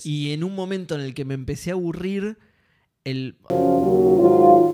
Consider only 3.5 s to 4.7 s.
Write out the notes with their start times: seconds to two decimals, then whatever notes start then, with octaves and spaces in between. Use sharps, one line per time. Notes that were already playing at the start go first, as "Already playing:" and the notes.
Already playing: F#2 C#3 F3 F4
3.79 D#2 C#3 F#3
4.17 G#2 D#3 F#3 F4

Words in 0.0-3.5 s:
es- Y en un momento en el que me empecé a aburrir, el,